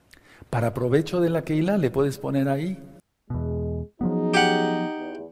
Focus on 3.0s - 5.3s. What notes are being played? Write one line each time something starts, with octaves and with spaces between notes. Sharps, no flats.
E2 B2 G#3
F3 F#3 B3 C#4 D#4 F#4 G#4
G4 F#5
E2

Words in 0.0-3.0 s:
Para provecho de la Keila, le puedes poner ahí,